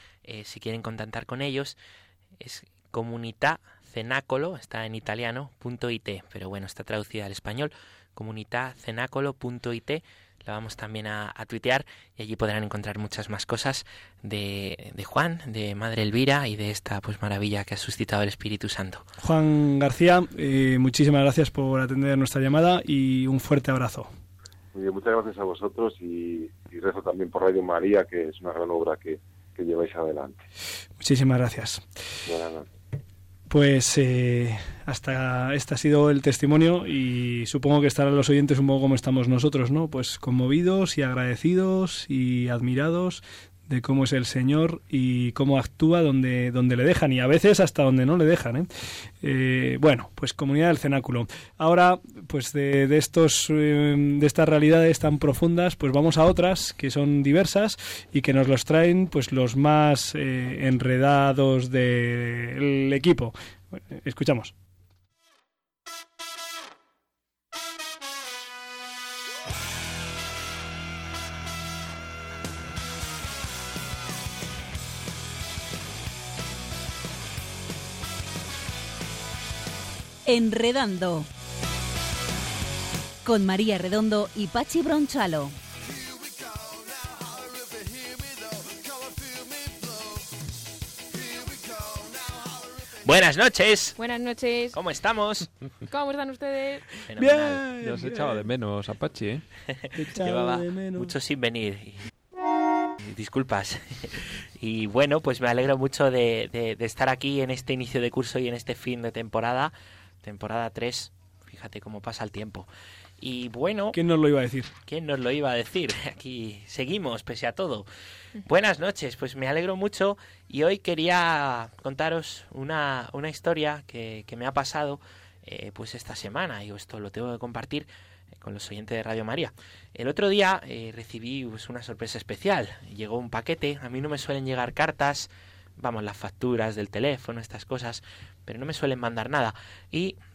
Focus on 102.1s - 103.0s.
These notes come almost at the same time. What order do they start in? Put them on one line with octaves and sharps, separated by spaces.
F#4 D#4 F5